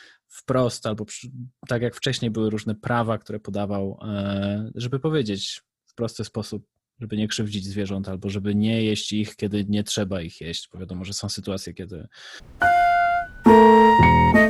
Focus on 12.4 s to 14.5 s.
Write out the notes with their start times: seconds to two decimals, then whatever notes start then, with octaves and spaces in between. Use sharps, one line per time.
12.62 F5 F#6
13.46 A3 A4 A#4 A#5
13.99 E1 C#7
14.34 A3 D#5